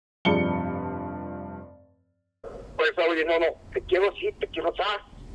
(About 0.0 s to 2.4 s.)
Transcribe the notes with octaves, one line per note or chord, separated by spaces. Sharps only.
F1 G2 F3 D5 C#7 G7